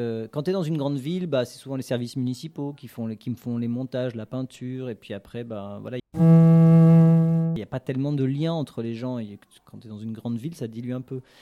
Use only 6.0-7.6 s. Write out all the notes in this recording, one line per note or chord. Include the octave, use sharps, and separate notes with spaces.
E3